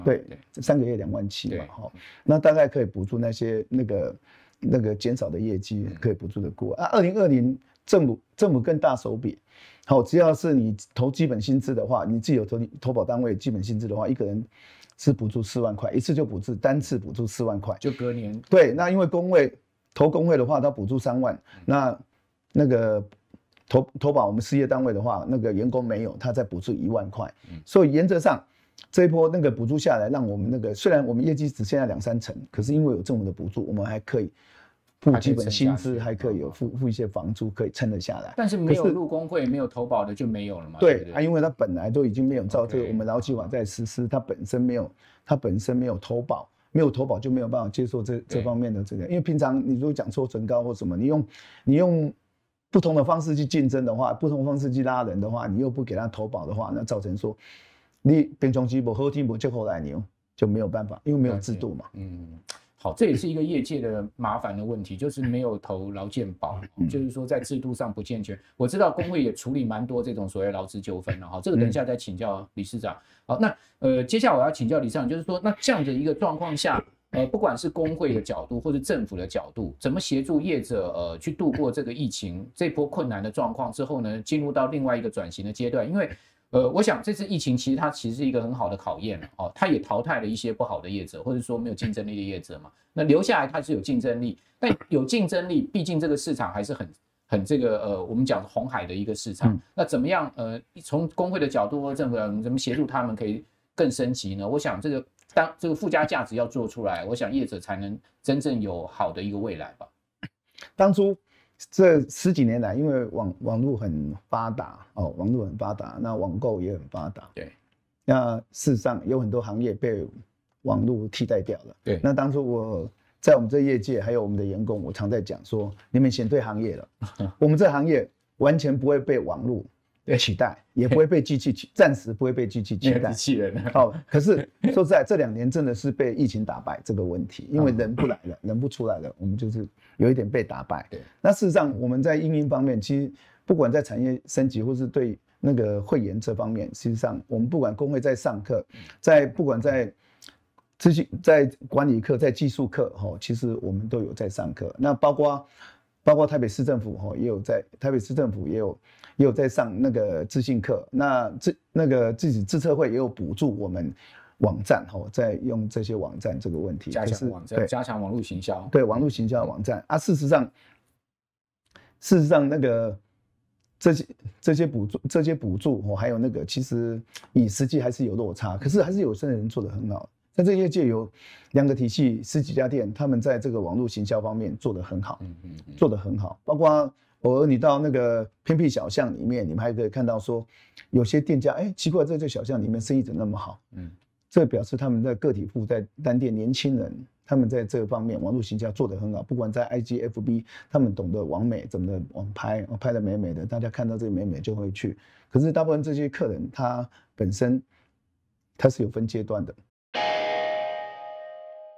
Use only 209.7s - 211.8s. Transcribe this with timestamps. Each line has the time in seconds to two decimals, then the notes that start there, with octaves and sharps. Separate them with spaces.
209.95 C5 D5 D#5 F5 G#5